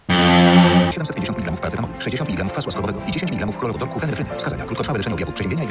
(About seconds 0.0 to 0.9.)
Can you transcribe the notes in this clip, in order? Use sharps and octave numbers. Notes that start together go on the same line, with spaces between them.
F2